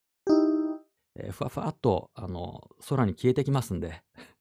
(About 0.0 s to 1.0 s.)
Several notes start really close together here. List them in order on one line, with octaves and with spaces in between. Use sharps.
G4 D#4 E4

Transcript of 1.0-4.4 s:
えーふわふわっと、あの、空に消えてきますんで、